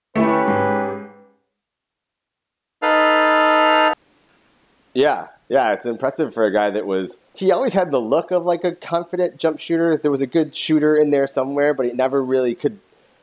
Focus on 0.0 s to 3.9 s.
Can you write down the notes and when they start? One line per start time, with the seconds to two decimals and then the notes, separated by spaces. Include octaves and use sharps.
0.16 A3 C#4 E4 G4 B4
0.48 G#2
2.82 D#4 A4 B4 F5